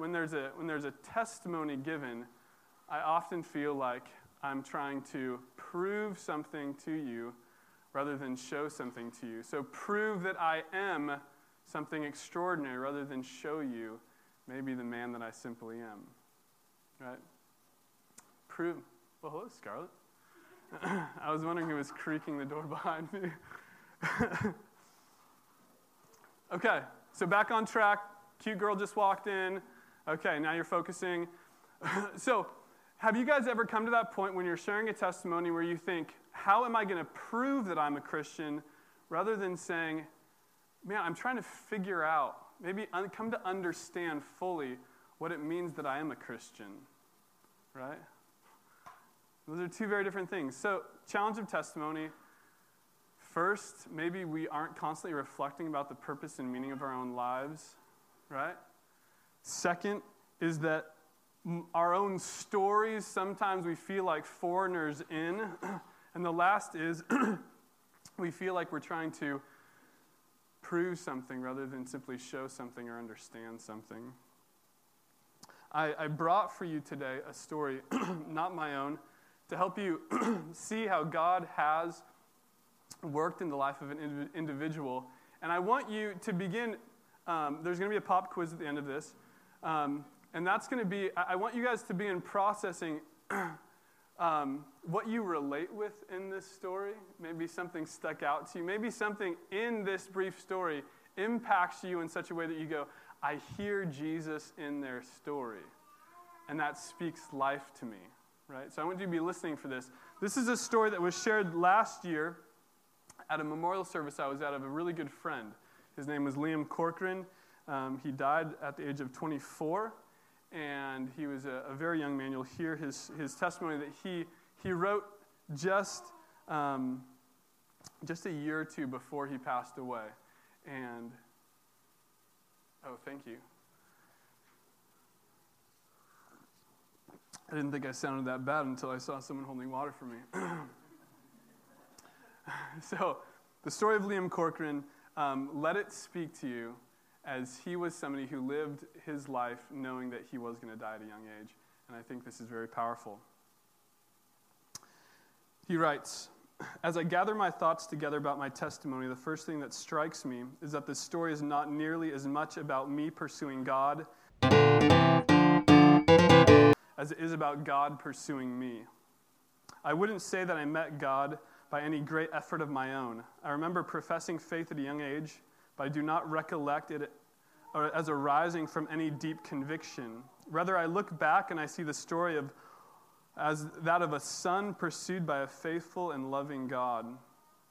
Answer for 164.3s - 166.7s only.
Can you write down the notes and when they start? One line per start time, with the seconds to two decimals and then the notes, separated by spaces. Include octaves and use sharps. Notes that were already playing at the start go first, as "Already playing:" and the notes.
164.42 C3
164.51 A#2 D3
164.81 D3
164.90 C3 E3
165.29 D3 F3
165.68 D3 F3
166.08 E3
166.18 F3
166.29 C3 E3
166.47 A#2 D3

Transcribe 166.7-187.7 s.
as it is about God pursuing me. I wouldn't say that I met God by any great effort of my own. I remember professing faith at a young age, but I do not recollect it or as arising from any deep conviction. Rather, I look back and I see the story of as that of a son pursued by a faithful and loving God.